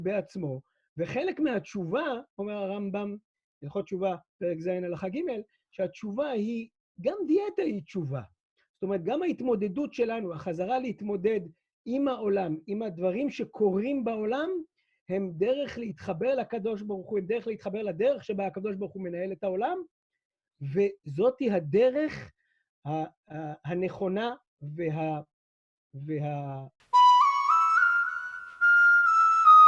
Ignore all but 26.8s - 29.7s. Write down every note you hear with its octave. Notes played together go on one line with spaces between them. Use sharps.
B5
D6
C#6
E6
F#6
F6
F#6
F6
F6
E6
D#6